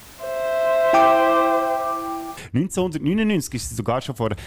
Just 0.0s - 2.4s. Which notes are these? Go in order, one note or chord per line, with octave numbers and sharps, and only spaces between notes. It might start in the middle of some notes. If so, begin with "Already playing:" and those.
C5 E5
E4 G5 D6